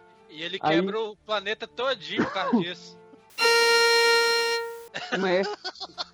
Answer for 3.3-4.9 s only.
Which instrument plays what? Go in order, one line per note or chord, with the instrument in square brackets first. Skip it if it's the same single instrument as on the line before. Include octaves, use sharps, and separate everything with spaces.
[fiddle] A#4 F6